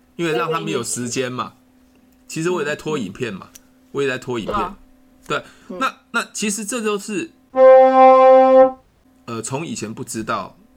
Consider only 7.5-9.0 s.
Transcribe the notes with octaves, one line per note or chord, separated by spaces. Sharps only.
C4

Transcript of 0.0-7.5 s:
因为让他们有时间嘛。其实我也在拖影片嘛，我也在拖影片。对，那那其实这都是